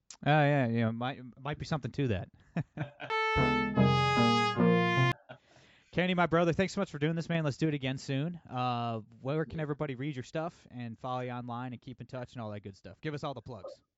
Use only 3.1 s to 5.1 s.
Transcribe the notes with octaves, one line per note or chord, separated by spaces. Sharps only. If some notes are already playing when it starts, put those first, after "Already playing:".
Already playing: A4
D2 C#3 E3 G#3 B3
F2 C3 D#3 G3 G#4
A#2 G3 A#3
A#2 F3 A#3 F4
C3